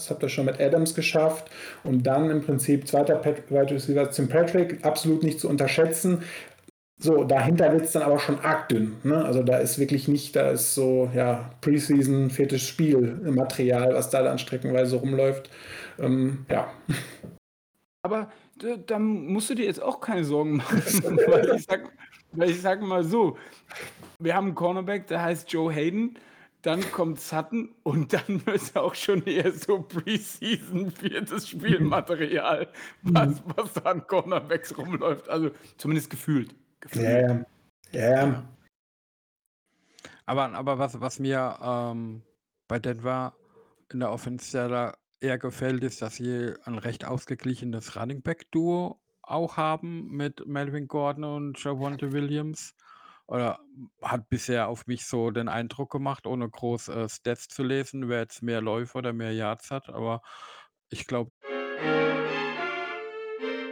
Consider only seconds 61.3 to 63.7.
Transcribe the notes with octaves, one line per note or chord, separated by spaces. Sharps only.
C4 F4 G#4 C#5
D#3 A3 C4 C#4 A#4 D5
B3 C#4 G#4 A5 C6
D4 F4 F#4 F5
A4
C4 A4 A#4 C5 D5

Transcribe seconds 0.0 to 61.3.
das habt ihr schon mit Adams geschafft. Und dann im Prinzip zweiter Wide Receiver Tim Patrick, absolut nicht zu unterschätzen. So, dahinter wird es dann aber schon arg dünn. Ne? Also da ist wirklich nicht, da ist so, ja, Preseason, viertes Spiel Material, was da dann streckenweise rumläuft. Ähm, ja. Aber da, da, musst du dir jetzt auch keine Sorgen machen, weil, ich sag, weil ich sag mal so, wir haben einen Cornerback, der heißt Joe Hayden, dann kommt Sutton und dann ist auch schon eher so Preseason viertes Spielmaterial, was, was da an Cornerbacks rumläuft. Also zumindest gefühlt. gefühlt. Ja, ja. ja. Aber, aber was, was mir ähm, bei Denver in der Offense eher gefällt, ist, dass sie ein recht ausgeglichenes Running Back Duo auch haben mit Melvin Gordon und Javonte Williams. Oder hat bisher auf mich so den Eindruck gemacht, ohne groß äh, Stats zu lesen, wer jetzt mehr Läufe oder mehr Yards hat. Aber ich glaube,